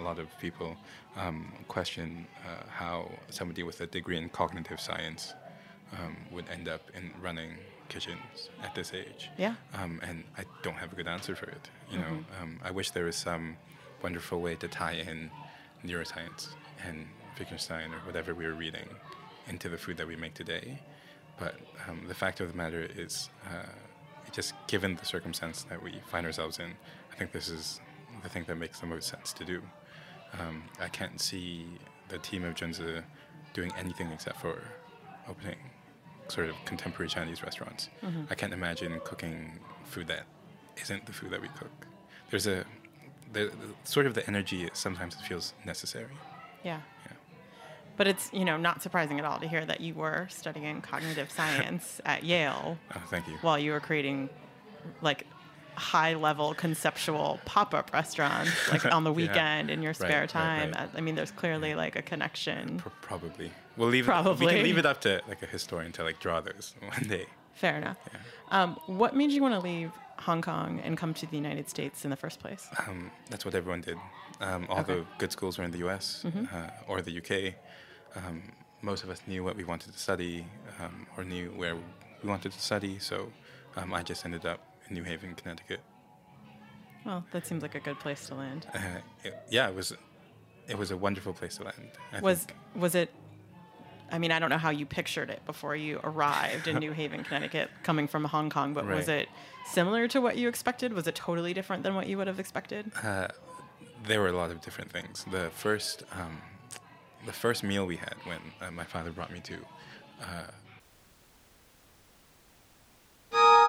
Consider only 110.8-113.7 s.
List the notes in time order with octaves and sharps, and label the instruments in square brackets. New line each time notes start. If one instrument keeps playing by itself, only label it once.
[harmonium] A#4 G#5 [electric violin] D#6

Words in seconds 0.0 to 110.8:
a lot of people um, question uh, how somebody with a degree in cognitive science um, would end up in running kitchens at this age. Yeah. Um, and I don't have a good answer for it. You know, um, I wish there was some wonderful way to tie in neuroscience and Wittgenstein or whatever we were reading into the food that we make today. But um, the fact of the matter is, uh, just given the circumstance that we find ourselves in, I think this is the thing that makes the most sense to do. Um, I can't see the team of Junzi doing anything except for opening sort of contemporary Chinese restaurants. I can't imagine cooking food that isn't the food that we cook. There's a sort of the energy sometimes it feels necessary. Yeah. Yeah. But it's, you know, not surprising at all to hear that you were studying cognitive science at Yale Oh, thank you. while you were creating like high level conceptual pop up restaurants like on the Yeah. weekend in your spare right, time. right. I mean, there's clearly like a connection. Pro- probably we'll leave. We can leave it up to like a historian to like draw those one day. Fair enough. Um, what made you want to leave Hong Kong and come to the United States in the first place? Um, that's what everyone did. Um, all Okay. the good schools were in the U.S. Uh, or the U.K. Um, most of us knew what we wanted to study um, or knew where we wanted to study. So um, I just ended up in New Haven, Connecticut. Well, that seems like a good place to land. Uh, it- yeah, it was. It was a wonderful place to land. I Was think. was it? I mean, I don't know how you pictured it before you arrived in New Haven, Connecticut, coming from Hong Kong. But was it similar to what you expected? Was it totally different than what you would have expected? there were a lot of different things. The first, um, the first meal we had when uh, my father brought me to uh,